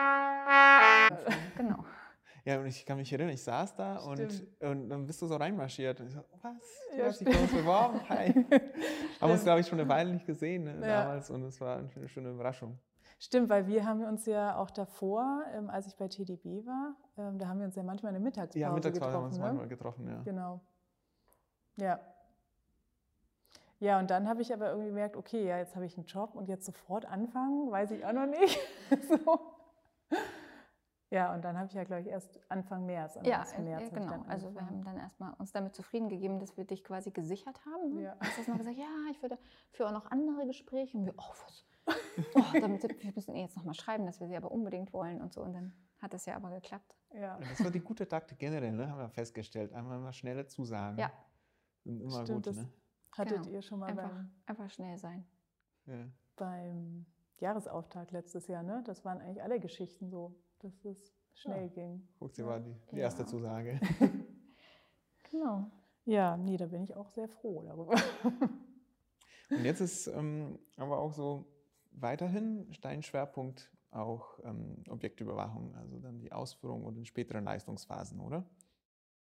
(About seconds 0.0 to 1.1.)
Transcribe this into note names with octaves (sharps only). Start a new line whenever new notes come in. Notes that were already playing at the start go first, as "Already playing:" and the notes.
Already playing: C#4
C#4
A3